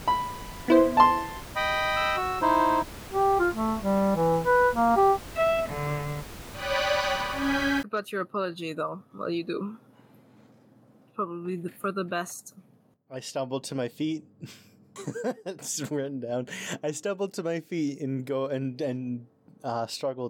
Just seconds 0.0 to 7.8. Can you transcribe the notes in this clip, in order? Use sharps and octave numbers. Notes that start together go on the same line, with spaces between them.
B5
B3 E4 C5
A5 C6
D#5 G5 B5
E6
F#4
D#4 E4 C5
G4
F4
A3
G3
E3
B4
A#3
G4
E5
D3
C#5 D5 G5 B5 D#6 F#6
C#4 G#5 G6 B6